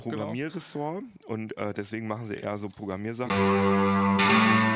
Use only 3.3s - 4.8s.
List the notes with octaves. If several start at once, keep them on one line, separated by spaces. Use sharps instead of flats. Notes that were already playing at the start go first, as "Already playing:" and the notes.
Already playing: G2
G2
A2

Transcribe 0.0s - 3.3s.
Programmierressort und äh, deswegen machen sie eher so Programmiersachen.